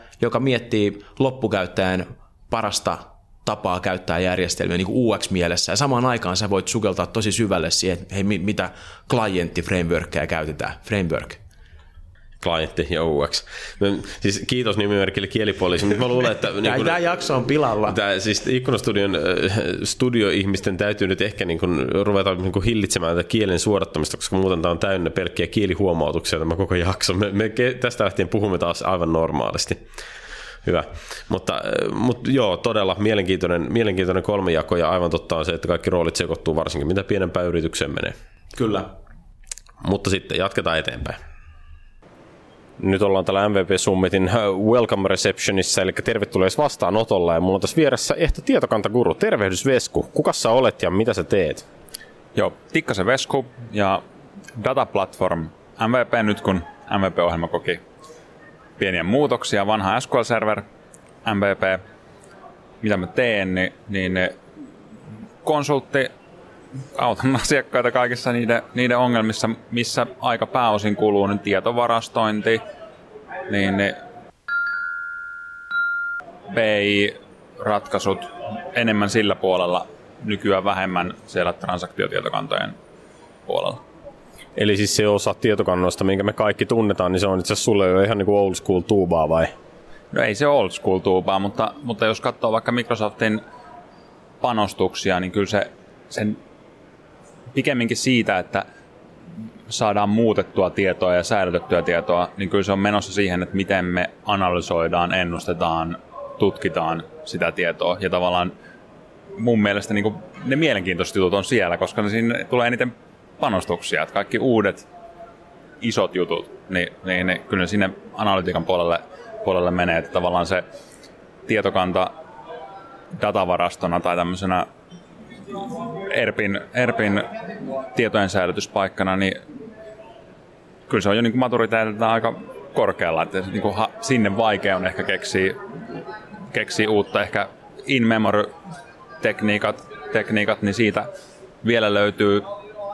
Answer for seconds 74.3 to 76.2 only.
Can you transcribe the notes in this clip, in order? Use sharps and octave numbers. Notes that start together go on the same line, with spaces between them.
F6 G#6
G#6
F#6
F6